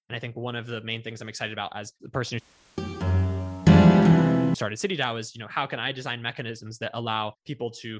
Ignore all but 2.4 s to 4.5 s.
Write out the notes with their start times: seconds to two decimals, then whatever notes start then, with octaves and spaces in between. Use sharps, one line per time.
2.78 G4
3.01 F#2
3.66 E3 F3 G3 G#3 B3 D4
4.02 C3 E3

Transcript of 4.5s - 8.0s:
started CityDAO is you know how can i design mechanisms that allow allow people to